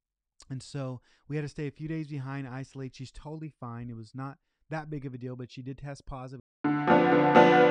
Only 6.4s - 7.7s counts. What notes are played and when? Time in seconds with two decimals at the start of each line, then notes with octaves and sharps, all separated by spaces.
6.64 D3
6.87 F3 B3 D4
7.12 D3
7.35 F3 B3 D4